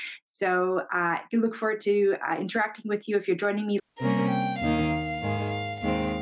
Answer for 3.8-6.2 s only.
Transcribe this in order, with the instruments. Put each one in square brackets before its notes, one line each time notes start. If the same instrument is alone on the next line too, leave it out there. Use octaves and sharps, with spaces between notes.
[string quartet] C3 G3 A#3 C#4 A#4
G5
D#2 D#3 A#3 D#4 F5
G#2 D#3 G#3
F5
D#2 D#3 G#3 C4 F5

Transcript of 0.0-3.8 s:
So uh, I can look forward to uh, interacting with you if you're joining me